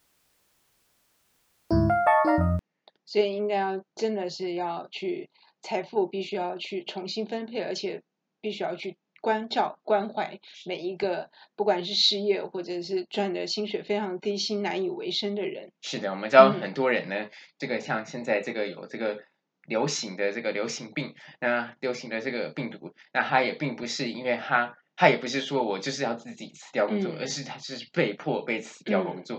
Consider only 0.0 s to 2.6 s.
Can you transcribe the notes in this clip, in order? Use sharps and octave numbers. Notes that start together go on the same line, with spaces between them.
D2 G#2 E4
F5
D#5 F5 A5 C#6
D#4 D5 F5 A#5
F2 D#5